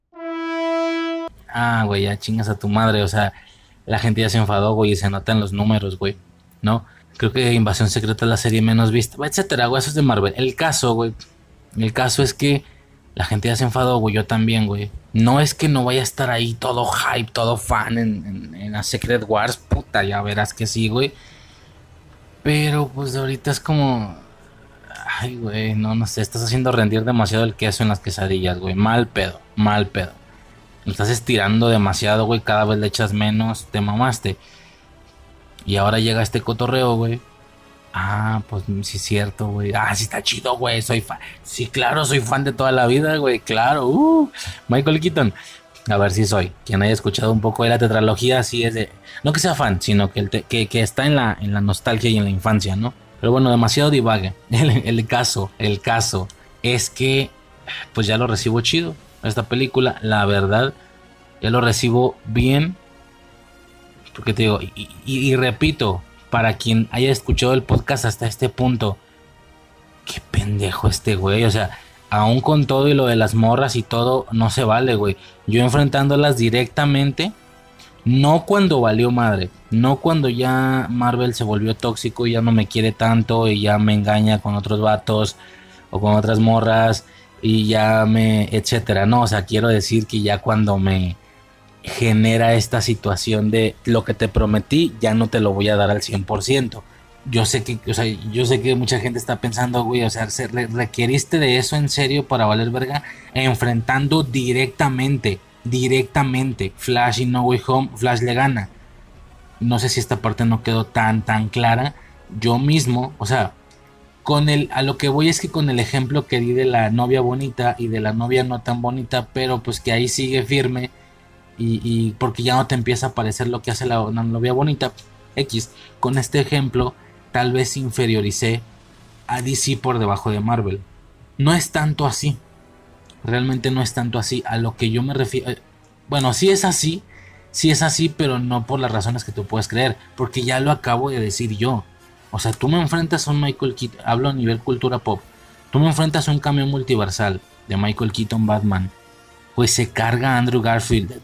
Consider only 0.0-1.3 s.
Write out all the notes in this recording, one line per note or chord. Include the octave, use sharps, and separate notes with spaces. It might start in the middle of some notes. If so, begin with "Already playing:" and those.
E4